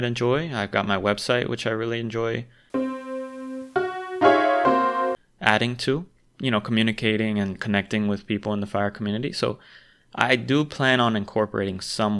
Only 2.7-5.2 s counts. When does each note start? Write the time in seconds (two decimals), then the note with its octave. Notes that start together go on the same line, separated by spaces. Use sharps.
2.74 C4
3.76 F#4
4.21 D#4 F4 G4 G#4 C#5 E5
4.65 A#3 C4 F#4 C5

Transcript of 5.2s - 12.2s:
adding to, you know, communicating and connecting with people in the fire community. So I do plan on incorporating some